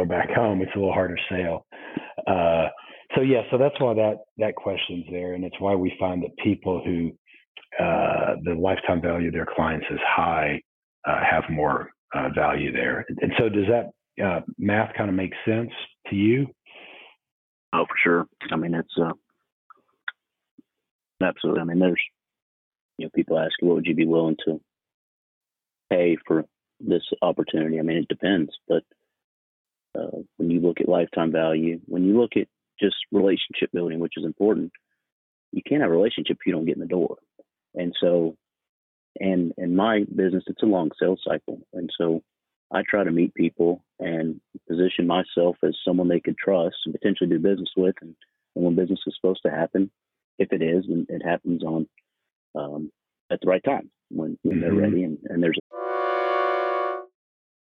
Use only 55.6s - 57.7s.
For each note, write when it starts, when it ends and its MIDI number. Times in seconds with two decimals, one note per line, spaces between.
55.74 57.01 65
55.74 57.01 66
55.74 57.01 71
55.74 57.01 73
55.74 57.01 74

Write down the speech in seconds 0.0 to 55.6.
back home it's a little harder sale uh, so yeah so that's why that that question's there and it's why we find that people who uh, the lifetime value of their clients is high uh, have more uh, value there and so does that uh, math kind of make sense to you Oh, for sure. I mean, it's absolutely. I mean, there's you know people ask what would you be willing to pay for this opportunity. I mean, it depends, but uh, when you look at lifetime value, when you look at just relationship building, which is important, you can't have a relationship if you don't get in the door. And so, and in my business, it's a long sales cycle, and so I try to meet people and position myself as someone they could trust and potentially do business with. And, and when business is supposed to happen, if it is, and it happens on um, at the right time when, when mm-hmm. they're ready and, and, there's